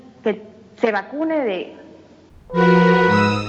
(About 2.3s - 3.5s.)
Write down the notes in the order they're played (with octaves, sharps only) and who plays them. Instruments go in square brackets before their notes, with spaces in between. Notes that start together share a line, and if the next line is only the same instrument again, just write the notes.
[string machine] F3 F#4 A#4 [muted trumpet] B4
[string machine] G#2 D#6 E6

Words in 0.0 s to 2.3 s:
que se vacune de,